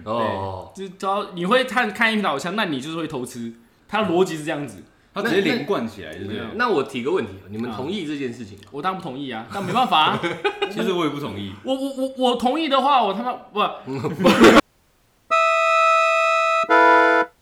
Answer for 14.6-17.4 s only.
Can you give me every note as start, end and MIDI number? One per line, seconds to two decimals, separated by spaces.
15.31 16.63 76
15.31 16.63 87
15.31 16.63 88
16.70 17.21 64
16.70 17.21 69
16.70 17.21 71
16.70 17.21 77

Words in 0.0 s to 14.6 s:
哦，就只要你会看看一片打手枪，那你就是会偷吃。他的逻辑是这样子，他直接连贯起来，对不对？那我提个问题，你们同意这件事情吗？我当然不同意啊，但没办法、啊。其实我也不同意。我我我我同意的话，我他妈不，